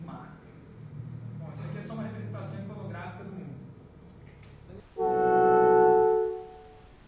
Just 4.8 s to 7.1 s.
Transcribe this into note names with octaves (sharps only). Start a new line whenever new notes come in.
C2 B2 F#3 F#4 A4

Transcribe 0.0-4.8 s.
o mar. Bom, isso aqui é só uma representação iconográfica do mundo. Então,